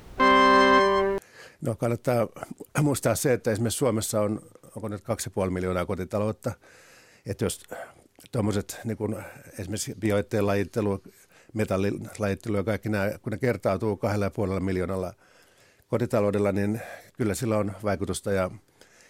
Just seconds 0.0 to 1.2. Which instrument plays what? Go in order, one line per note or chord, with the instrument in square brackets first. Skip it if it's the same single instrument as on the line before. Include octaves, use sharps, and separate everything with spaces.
[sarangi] G3 [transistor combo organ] C4 C5 [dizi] C6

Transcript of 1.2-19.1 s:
No kannattaa muistaa se, että esimerkiksi Suomessa on, onko nyt 2,5 miljoonaa kotitaloutta, että jos tuommoiset niin kuin esimerkiksi bioitteen lajittelu, metallilajittelu ja kaikki nämä, kun ne kertautuu kahdella ja puolella miljoonalla kotitaloudella, niin kyllä sillä on vaikutusta ja